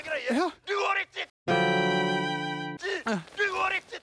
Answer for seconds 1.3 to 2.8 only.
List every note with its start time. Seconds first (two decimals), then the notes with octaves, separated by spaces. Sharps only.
1.48 D3 F3 F#3 G5 B5